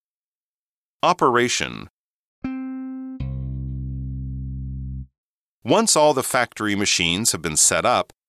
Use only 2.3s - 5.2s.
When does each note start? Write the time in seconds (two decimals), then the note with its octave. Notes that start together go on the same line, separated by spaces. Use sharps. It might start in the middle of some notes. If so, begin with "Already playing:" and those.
2.44 C4
3.20 C2